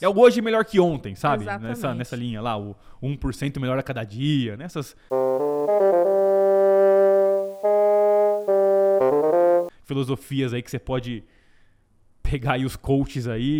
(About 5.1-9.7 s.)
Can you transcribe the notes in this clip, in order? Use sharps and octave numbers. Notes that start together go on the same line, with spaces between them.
C3
D3
G#3
G3
F3
G3
G#3
G3
C3
D3
D#3
F3